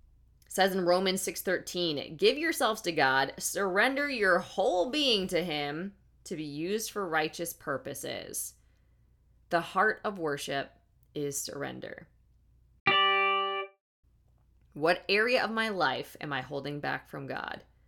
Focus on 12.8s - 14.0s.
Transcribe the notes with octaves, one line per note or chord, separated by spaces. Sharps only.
G4 D5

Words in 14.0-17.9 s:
what area of my life am I holding back from God?